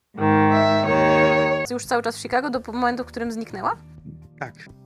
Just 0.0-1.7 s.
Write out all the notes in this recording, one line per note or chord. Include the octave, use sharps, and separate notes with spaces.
G#2 D#3
E5
D#2 D#3 C#5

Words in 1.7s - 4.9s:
już cały czas w Chicago do momentu, w którym zniknęła? Tak.